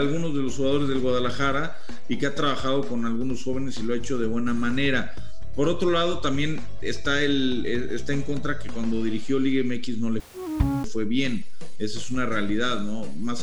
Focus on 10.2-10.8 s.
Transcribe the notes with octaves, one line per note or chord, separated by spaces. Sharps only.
F#4
D#4
C#3 C#4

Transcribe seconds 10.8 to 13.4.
fue bien. Esa es una realidad, ¿no? Más